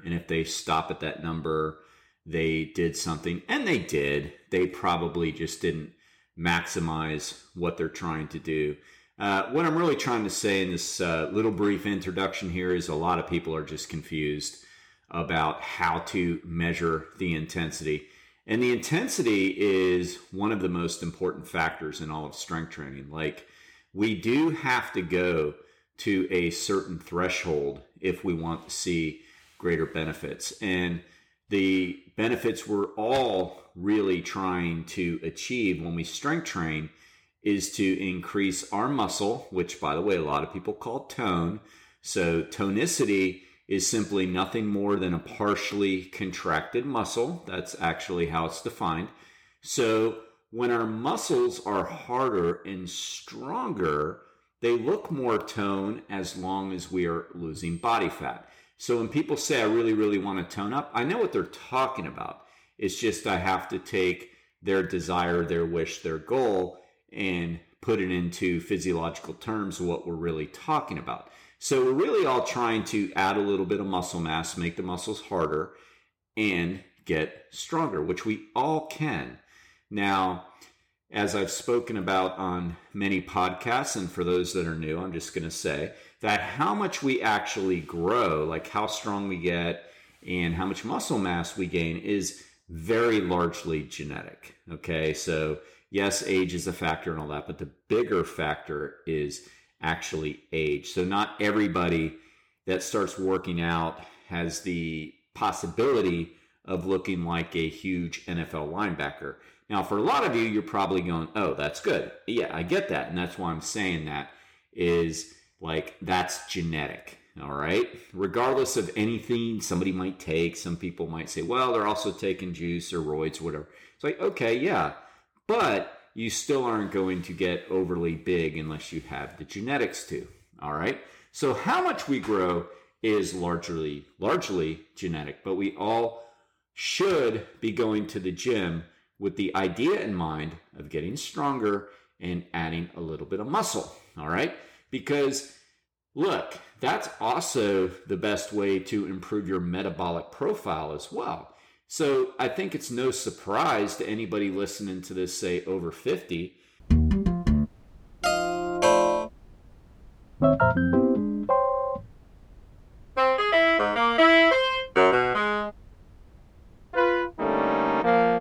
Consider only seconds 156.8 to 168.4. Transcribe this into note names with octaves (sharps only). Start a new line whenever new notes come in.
D#2
G3
F3
D2
F3 D#4 F4 D#5 F5
A3 C5 D5 B5
C2 D#3 C4 C#5 E5
F2 A#2 C5 E5 A#5 F6
F#2 F3 C4 G6
B3 C4 E4 G4 C5
G#3 D4
C5 C#5 G5 C6
C4
G#4
E4
G#2
A#3
E4
C5
F#2
B2
G#3
F4 B4
D3 G3 A3 A#3 C#4 D#4
F3 A#3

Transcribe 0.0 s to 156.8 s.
And if they stop at that number, they did something. And they did. They probably just didn't maximize what they're trying to do. Uh, what I'm really trying to say in this uh, little brief introduction here is a lot of people are just confused about how to measure the intensity. And the intensity is one of the most important factors in all of strength training. Like, we do have to go to a certain threshold if we want to see greater benefits. And the benefits we're all really trying to achieve when we strength train is to increase our muscle, which by the way, a lot of people call tone. So tonicity is simply nothing more than a partially contracted muscle. That's actually how it's defined. So when our muscles are harder and stronger, they look more tone as long as we are losing body fat. So when people say, I really, really want to tone up, I know what they're talking about. It's just I have to take their desire, their wish, their goal, and put it into physiological terms what we're really talking about. So we're really all trying to add a little bit of muscle mass, make the muscles harder, and get stronger, which we all can. Now, as I've spoken about on many podcasts, and for those that are new, I'm just going to say that how much we actually grow, like how strong we get and how much muscle mass we gain, is very largely genetic. Okay, so yes, age is a factor and all that, but the bigger factor is actually age. So not everybody that starts working out has the possibility of looking like a huge NFL linebacker. Now, for a lot of you, you're probably going, oh, that's good. Yeah, I get that. And that's why I'm saying that is like that's genetic. All right. Regardless of anything somebody might take, some people might say, well, they're also taking juice or roids, or whatever. It's like, okay, yeah. But you still aren't going to get overly big unless you have the genetics to. All right. So how much we grow is largely, largely genetic, but we all should be going to the gym with the idea in mind of getting stronger and adding a little bit of muscle. All right. Because Look, that's also the best way to improve your metabolic profile as well. So I think it's no surprise to anybody listening to this, say over 50,